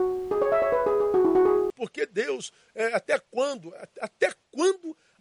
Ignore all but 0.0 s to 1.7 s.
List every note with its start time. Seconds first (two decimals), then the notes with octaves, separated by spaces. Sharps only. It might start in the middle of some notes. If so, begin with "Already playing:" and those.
Already playing: F#4
0.31 G#4
0.42 C#5
0.52 E5
0.62 C#5
0.72 B4
0.86 G#4
1.00 G#4
1.14 F#4
1.25 E4
1.35 F#4
1.45 G#4